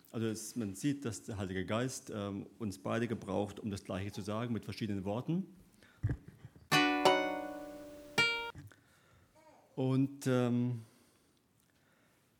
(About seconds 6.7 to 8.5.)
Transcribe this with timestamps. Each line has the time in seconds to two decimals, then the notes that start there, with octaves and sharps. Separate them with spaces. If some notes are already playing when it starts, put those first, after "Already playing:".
6.72 D4 F#4 B4
7.05 F#3 D#4 F#5 B5
8.18 A#4